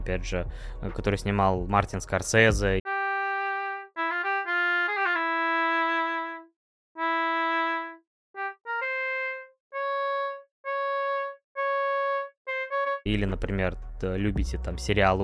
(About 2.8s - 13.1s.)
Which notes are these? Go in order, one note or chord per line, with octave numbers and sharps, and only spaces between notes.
G4
E4
F4
G4
F4
G#4
G4
F4
E4
E4
G4
A#4
C5
C#5
C#5
C#5
C5
C#5
C#5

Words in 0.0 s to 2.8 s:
опять же, который снимал Мартин Скорсезе,